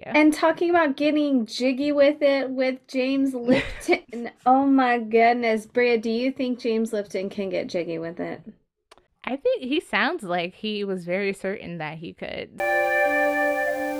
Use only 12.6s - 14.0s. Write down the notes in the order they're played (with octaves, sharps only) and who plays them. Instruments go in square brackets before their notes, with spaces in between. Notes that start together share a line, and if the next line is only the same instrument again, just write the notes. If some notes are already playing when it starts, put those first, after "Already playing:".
Already playing: [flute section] F4 D5 G5
C5
D4
C5
F5
D4 D5 G5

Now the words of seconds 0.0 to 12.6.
and talking about getting jiggy with it with James Lipton. oh my goodness, Bria, do you think James Lipton can get jiggy with it? I think he sounds like he was very certain that he could.